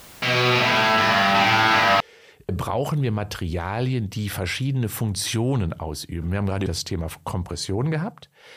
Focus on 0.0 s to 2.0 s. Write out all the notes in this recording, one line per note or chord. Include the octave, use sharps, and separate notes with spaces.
B2
B2
A2
G2
A2
G2